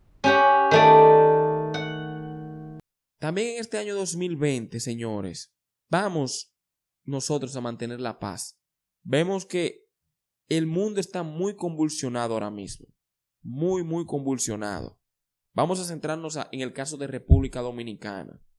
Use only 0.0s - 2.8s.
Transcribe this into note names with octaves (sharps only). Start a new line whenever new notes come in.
C#4 G4 F#5
D#3 A3 D5
F#5